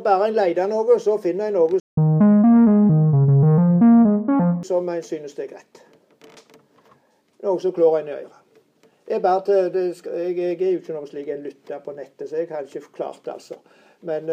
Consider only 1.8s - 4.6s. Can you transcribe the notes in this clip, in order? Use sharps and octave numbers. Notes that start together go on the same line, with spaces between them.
D#3
G#3
A#3
G#3
D#3
C#3
C#3
D#3
F3
A#3
G#3
C#4
F3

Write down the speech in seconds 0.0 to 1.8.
bare en leter noe, så finner en noe